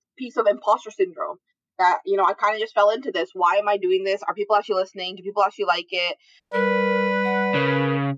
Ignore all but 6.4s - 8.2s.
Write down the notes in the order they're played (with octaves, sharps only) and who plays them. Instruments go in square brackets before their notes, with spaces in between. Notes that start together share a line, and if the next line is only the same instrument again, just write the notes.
[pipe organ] G3 [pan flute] A#4 [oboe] B4
[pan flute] F#5
[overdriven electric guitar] C#3 [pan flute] A#4